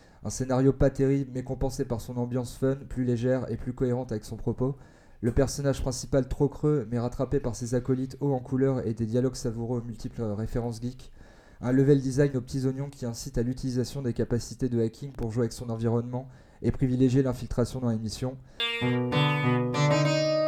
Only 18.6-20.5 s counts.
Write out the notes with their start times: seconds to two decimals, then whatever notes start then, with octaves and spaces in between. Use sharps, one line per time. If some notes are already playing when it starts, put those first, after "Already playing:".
Already playing: A#3
18.82 B2
19.12 D3 B3
19.44 B2
19.74 D3 D4
19.91 D#4
20.05 D#4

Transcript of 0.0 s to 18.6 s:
Un scénario pas terrible mais compensé par son ambiance fun, plus légère et plus cohérente avec son propos. Le personnage principal trop creux mais rattrapé par ses acolytes hauts en couleur et des dialogues savoureux aux multiples références geeks. Un level design aux petits oignons qui incite à l'utilisation des capacités de hacking pour jouer avec son environnement et privilégier l'infiltration dans les missions.